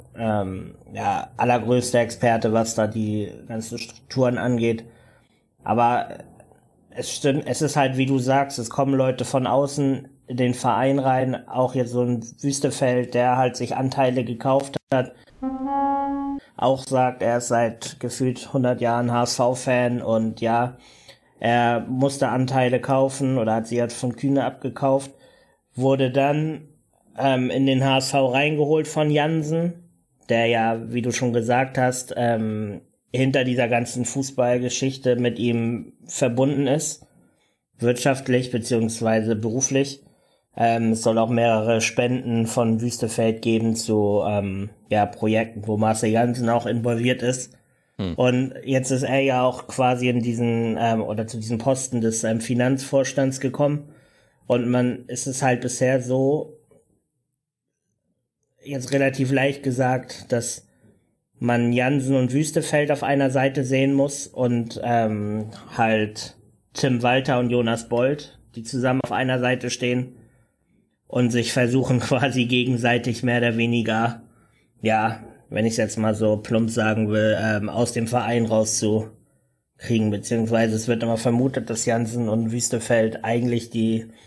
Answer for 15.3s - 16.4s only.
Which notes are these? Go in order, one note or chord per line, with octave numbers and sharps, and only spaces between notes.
C4
C#4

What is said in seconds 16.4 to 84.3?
auch sagt, er ist seit gefühlt 100 Jahren HSV-Fan und ja, Er musste Anteile kaufen oder hat sie halt von Kühne abgekauft, wurde dann ähm, in den HSV reingeholt von Jansen, der ja, wie du schon gesagt hast, ähm, hinter dieser ganzen Fußballgeschichte mit ihm verbunden ist, wirtschaftlich beziehungsweise beruflich. Ähm, es soll auch mehrere Spenden von Wüstefeld geben zu ähm, ja, Projekten, wo Marcel Jansen auch involviert ist. Hm. Und jetzt ist er ja auch quasi in diesen ähm, oder zu diesem Posten des ähm, Finanzvorstands gekommen. Und man ist es halt bisher so, jetzt relativ leicht gesagt, dass man Jansen und Wüstefeld auf einer Seite sehen muss und ähm, halt Tim Walter und Jonas Bold, die zusammen auf einer Seite stehen und sich versuchen quasi gegenseitig mehr oder weniger, ja, wenn ich es jetzt mal so plump sagen will, ähm, aus dem Verein rauszukriegen. Beziehungsweise es wird immer vermutet, dass Jansen und Wüstefeld eigentlich die